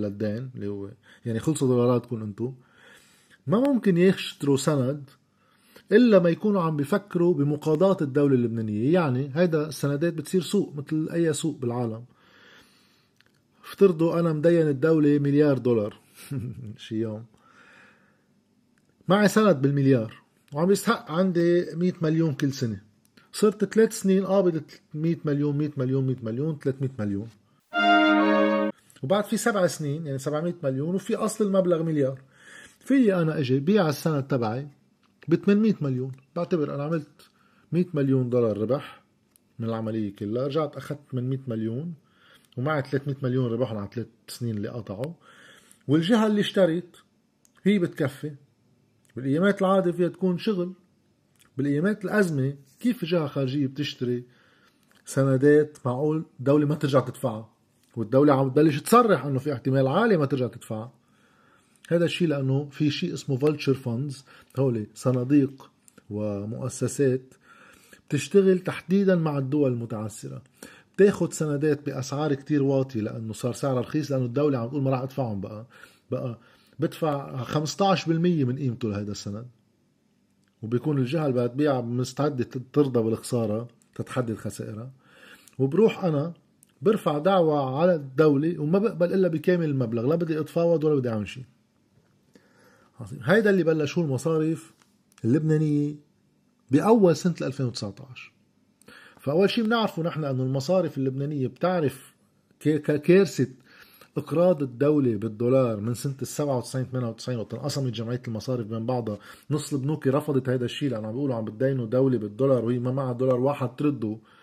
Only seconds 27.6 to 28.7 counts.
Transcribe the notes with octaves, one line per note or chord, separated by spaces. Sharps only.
G#3 D#4 F5
C#5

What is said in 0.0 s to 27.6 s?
للدين اللي هو يعني خلصوا دولاراتكم أنتم ما ممكن يشتروا سند إلا ما يكونوا عم بيفكروا بمقاضاة الدولة اللبنانية. يعني هيدا السندات بتصير سوق مثل أي سوق بالعالم. افترضوا أنا مدين الدولة مليار دولار. شي يوم. معي سند بالمليار وعم يستحق عندي 100 مليون كل سنة. صرت ثلاث سنين قابض 100 مليون 100 مليون 100 مليون 300 مليون.